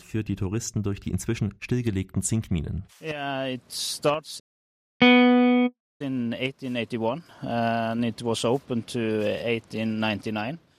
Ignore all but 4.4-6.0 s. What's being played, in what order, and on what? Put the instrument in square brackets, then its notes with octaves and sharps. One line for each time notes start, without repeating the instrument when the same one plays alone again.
[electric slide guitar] B3